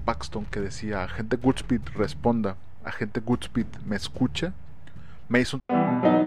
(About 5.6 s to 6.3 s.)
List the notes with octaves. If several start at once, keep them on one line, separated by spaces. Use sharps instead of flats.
E3 G3 B3
B2
F#3 B3 D#4